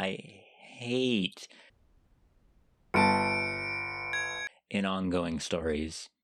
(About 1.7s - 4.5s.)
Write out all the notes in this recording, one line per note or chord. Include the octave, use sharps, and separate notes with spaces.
G1 A5 C#7 D7
G#6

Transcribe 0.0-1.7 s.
I hate